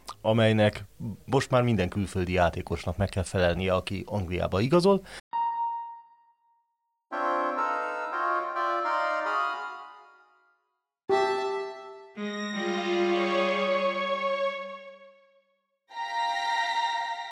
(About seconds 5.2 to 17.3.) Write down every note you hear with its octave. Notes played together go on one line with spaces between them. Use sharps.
A#5
C4 D4 F4 C#5 E5 G5
D#4 A4 B4 F5 A#5 E6
F4 F#4 C#5 D#5 F5 G5
F4 D5 E5 G5
D#4 D5 F5 A#5 C6
F#4 G#4 F5 B5 D#6 F6
G4 E5 A5
G#3 A#6
G3 F4 G#4
C#5 C#6
F5 G5 A#5 A#6 B6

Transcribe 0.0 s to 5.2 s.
amelynek most már minden külföldi játékosnak meg kell felelnie, aki Angliába igazol,